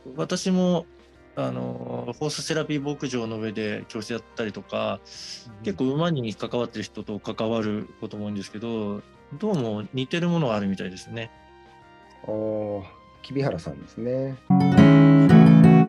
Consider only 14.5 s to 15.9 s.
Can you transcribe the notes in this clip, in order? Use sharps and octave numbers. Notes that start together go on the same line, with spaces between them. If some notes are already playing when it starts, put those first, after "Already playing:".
Already playing: C#3 F#3
A4
F#4
D#3 G#3 C#4 E4
C#3 E3 A3 F#4
A4
F#4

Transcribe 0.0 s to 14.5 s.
私もあのホースセラピー牧場の上で教室やったりとか、うん、結構馬に関わってる人と関わることも多いんですけどどうも似てるものがあるみたいですね。ああ、木原さんですね。